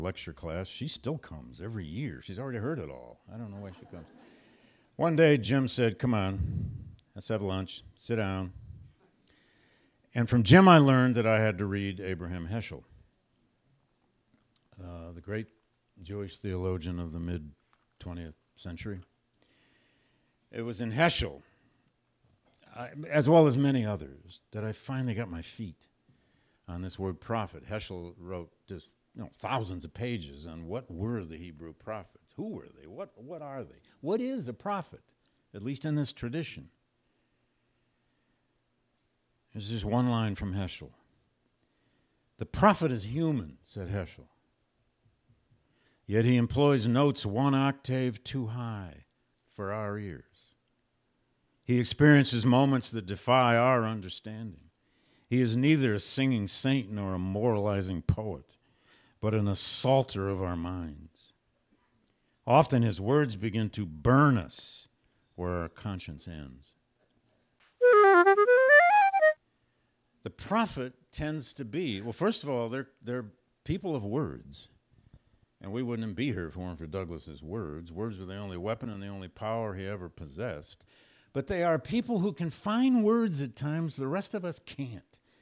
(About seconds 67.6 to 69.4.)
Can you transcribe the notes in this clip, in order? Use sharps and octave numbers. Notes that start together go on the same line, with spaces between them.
B4
G#4
G4
F4
G4
G#4
B4
C5
D5
F5
G#5
G5
G5
D#5